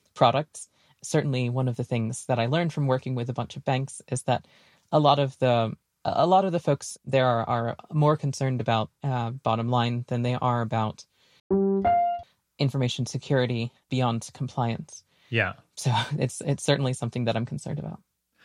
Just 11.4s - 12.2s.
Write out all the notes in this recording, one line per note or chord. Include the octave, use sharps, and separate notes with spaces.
G3
F5